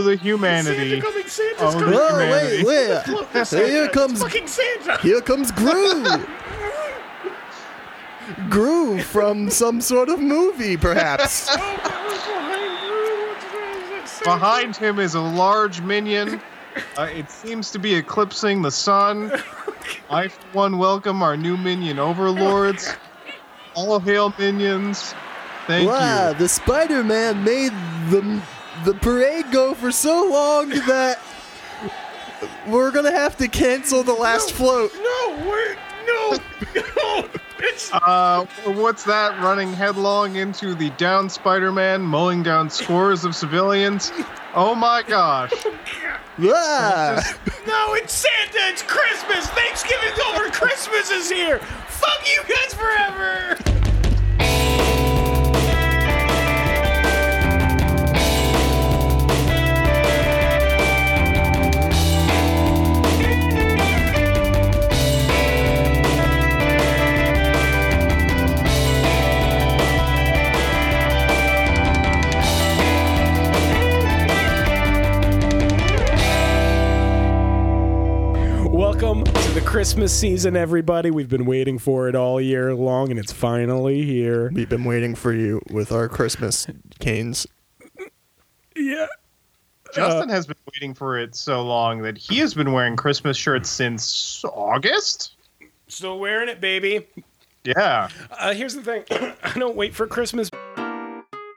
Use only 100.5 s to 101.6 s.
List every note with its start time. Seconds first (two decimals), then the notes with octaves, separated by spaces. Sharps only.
100.53 G3 B4 C#5
100.77 A#3 B3 D4 E4 G4 A#4
101.33 G#4